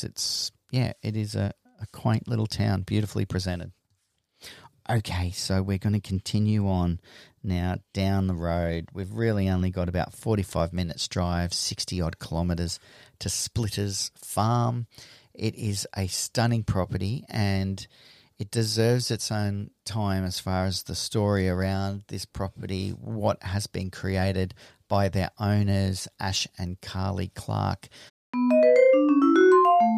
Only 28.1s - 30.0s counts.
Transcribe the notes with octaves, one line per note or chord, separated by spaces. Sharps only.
B3
D#5
B4
C5
D4
C#4
E4
F#4
C6
F5
A3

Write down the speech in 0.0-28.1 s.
it's yeah it is a, a quaint little town beautifully presented. Okay, so we're going to continue on now down the road. We've really only got about 45 minutes drive, 60 odd kilometres to Splitters Farm. It is a stunning property and it deserves its own time as far as the story around this property, what has been created by their owners, Ash and Carly Clark,